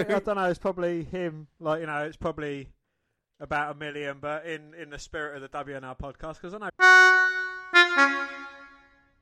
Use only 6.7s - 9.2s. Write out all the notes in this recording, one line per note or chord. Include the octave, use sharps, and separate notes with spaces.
F#4
F4
C#4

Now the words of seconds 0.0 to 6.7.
I don't know. It's probably him. Like you know, it's probably about a million, but in, in the spirit of the WNR podcast, because I know